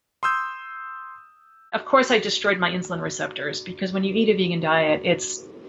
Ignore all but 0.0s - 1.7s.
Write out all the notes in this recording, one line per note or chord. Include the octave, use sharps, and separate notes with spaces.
C6 D#6 E6 G6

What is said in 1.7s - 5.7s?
Of course, I destroyed my insulin receptors because when you eat a vegan diet, it's